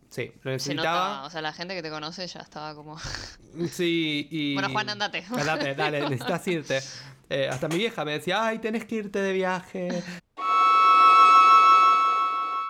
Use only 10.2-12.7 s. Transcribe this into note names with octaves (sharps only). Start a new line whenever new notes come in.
C#6 E6